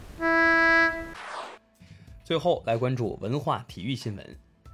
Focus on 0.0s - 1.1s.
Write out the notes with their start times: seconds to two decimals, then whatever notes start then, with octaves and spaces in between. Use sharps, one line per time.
0.20 E4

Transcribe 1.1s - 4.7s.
最后来关注文化体育新闻。